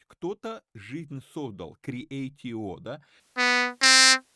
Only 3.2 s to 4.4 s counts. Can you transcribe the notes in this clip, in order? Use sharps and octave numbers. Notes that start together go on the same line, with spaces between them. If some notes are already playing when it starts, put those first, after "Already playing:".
B3
C4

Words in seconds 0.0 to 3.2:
кто-то жизнь создал, creatio, да,